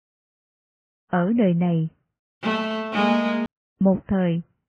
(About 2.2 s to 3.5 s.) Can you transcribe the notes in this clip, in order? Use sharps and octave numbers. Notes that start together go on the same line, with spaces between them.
A3
G#3 A#3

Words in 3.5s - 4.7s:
một thời,